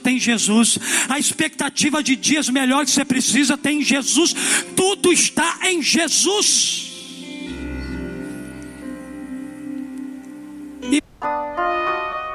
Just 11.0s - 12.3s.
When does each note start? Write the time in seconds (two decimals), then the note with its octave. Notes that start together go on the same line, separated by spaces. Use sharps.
11.22 B3 D4 D#6
11.57 F4 D#5
11.87 F#4 D#6